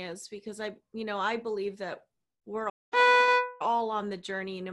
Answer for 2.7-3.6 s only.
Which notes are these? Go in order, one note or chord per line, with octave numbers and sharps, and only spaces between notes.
B4